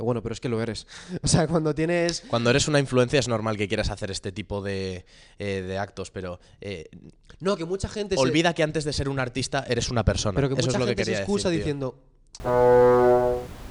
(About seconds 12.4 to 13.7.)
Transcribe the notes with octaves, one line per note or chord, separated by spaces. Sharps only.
B2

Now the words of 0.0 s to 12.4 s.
Bueno, pero es que lo eres. O sea, cuando tienes Cuando eres una influencia es normal que quieras hacer este tipo de, eh, de actos, pero eh, no, que mucha gente se- olvida que antes de ser un artista eres una persona. pero que Eso mucha es lo que gente se quería excusa decir, diciendo